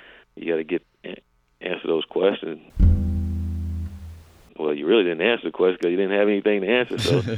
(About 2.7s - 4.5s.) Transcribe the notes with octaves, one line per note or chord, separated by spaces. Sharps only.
E2 G3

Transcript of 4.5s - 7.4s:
Well, you really didn't answer the question because you didn't have anything to answer. So